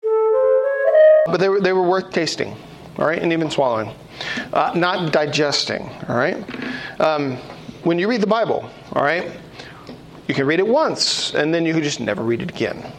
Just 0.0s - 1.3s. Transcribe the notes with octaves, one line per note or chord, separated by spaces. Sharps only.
A4
C5
C#5
E5
D#5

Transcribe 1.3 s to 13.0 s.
but they were they were worth tasting. All right, and even swallowing, uh, not digesting. All right. Um, when you read the Bible, all right, you can read it once and then you can just never read it again.